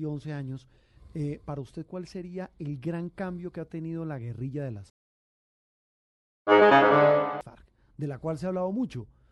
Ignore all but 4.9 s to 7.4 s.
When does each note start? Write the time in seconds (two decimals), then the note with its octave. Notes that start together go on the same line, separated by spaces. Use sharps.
6.48 G#2
6.59 G#3
6.70 C#3
6.80 G#2
6.91 D3